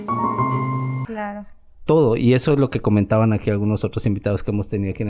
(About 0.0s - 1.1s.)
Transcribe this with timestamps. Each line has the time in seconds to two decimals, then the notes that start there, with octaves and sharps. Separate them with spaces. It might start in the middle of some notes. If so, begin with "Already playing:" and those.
Already playing: G#3
0.08 A#2 C#6
0.18 A#5
0.23 G#3 C6
0.38 C3 C6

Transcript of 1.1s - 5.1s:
Claro. Todo. Y eso es lo que comentaban aquí algunos otros invitados que hemos tenido aquí en